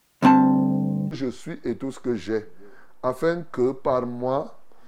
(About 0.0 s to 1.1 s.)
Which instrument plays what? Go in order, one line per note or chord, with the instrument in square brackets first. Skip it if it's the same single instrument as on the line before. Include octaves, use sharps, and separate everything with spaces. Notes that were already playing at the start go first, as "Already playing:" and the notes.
[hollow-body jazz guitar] D2 G2 C4 A5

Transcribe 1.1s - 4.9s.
je suis et tout ce que j'ai, afin que par moi,